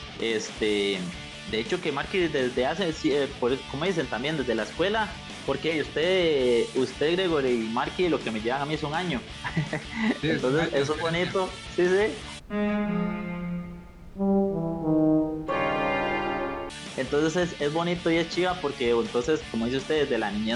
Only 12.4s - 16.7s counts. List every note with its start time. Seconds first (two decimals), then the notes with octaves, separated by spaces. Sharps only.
12.51 G#3
12.83 F3
14.17 G3
14.51 E3
14.82 D#3
15.48 G2 C#3 C#4 D#4 F4 G4 A4 C#5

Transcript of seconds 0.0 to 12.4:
este, de hecho que Marky desde hace, eh, por, como dicen también, desde la escuela, porque usted, usted Gregory y Marky lo que me llevan a mí es un año. Sí, Entonces, eso es bonito, sí, sí.